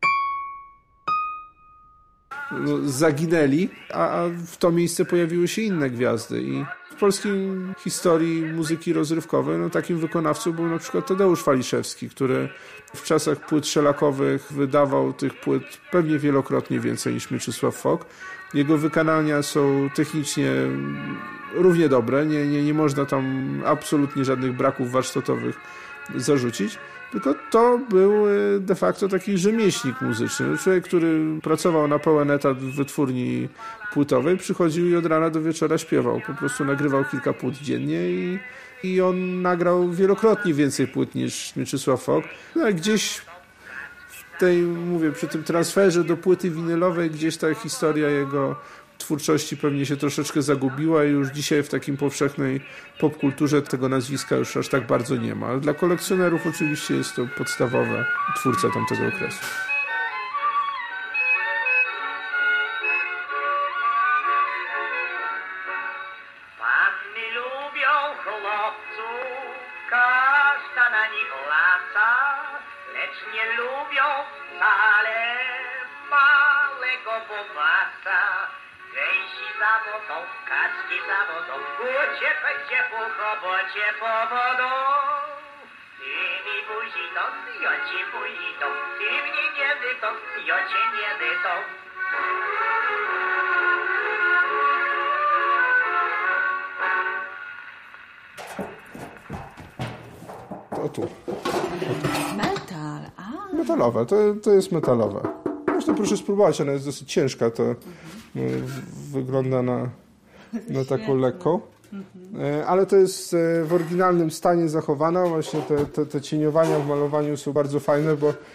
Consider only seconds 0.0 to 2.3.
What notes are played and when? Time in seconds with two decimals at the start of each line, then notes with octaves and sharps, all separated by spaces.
0.03 C#6 D7
1.08 D#6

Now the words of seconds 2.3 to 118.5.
no, zaginęli, a, w to miejsce pojawiły się inne gwiazdy i w polskiej historii muzyki rozrywkowej no, takim wykonawcą był na przykład Tadeusz Waliszewski, który w czasach płyt szelakowych wydawał tych płyt pewnie wielokrotnie więcej niż Mieczysław Fok. Jego wykonania są technicznie równie dobre, nie, nie, nie można tam absolutnie żadnych braków warsztatowych zarzucić. Tylko to był e, de facto taki rzemieślnik muzyczny. Człowiek, który pracował na pełen etat w wytwórni płytowej, przychodził i od rana do wieczora śpiewał. Po prostu nagrywał kilka płyt dziennie i, i on nagrał wielokrotnie więcej płyt niż Mieczysław Fok. No, gdzieś tej, mówię, przy tym transferze do płyty winylowej, gdzieś ta historia jego twórczości pewnie się troszeczkę zagubiła i już dzisiaj w takim powszechnej popkulturze tego nazwiska już aż tak bardzo nie ma. Ale dla kolekcjonerów oczywiście jest to podstawowy twórca tamtego okresu. O tu. Metal, a. Metalowe, to, to jest metalowe. Zresztą proszę spróbować, ona jest dosyć ciężka, to no, wygląda na, na taką lekką. E, ale to jest e, w oryginalnym stanie zachowana. Właśnie te, te, te, cieniowania w malowaniu są bardzo fajne, bo